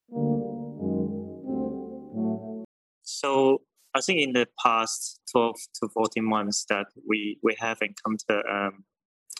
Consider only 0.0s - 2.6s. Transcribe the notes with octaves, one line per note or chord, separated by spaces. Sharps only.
D2 D3 G3 A#3
F#2 D#3 G#3
D2 D3 G3 C4
A2 F#3 A3